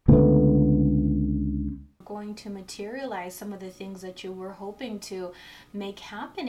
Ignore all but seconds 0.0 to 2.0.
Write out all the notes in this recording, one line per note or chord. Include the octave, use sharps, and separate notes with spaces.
C#2 D3 A3 B3